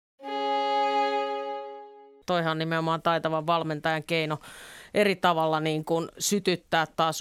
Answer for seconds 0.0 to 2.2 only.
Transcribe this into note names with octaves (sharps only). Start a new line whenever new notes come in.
C#4 G#4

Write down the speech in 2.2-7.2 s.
toihan nimenomaan taitavan valmentajan keino eri tavalla niin kuin sytyttää taas